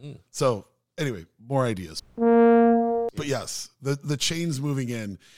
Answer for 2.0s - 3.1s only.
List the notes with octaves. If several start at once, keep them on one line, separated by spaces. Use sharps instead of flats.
A#3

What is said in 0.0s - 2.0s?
So anyway, more ideas.